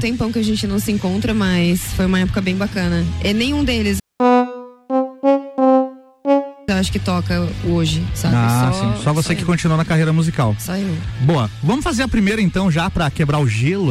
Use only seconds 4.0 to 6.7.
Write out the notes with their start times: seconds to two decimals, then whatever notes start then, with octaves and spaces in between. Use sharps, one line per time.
4.20 B3
4.90 C4
5.24 C#4
5.58 C4
6.26 C#4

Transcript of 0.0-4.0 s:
tempão que a gente não se encontra, mas foi uma época bem bacana. E nenhum deles